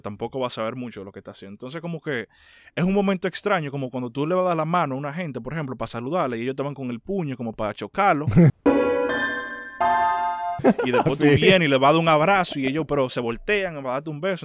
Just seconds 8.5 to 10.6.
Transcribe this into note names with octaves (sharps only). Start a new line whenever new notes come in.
C#4 B4
C6 G6 A6
F5 A5 C6 D#6 G6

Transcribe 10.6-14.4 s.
y después tú Sí. vienes y le vas a dar un abrazo, y ellos pero se voltean, va a darte un beso.